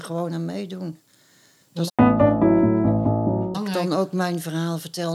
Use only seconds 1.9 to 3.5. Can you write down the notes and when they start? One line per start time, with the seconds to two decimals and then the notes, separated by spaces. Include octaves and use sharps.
1.99 A1 B3
2.20 A1 D4
2.41 F#3 E4
2.63 A2
2.84 A1
3.05 A1
3.27 F#3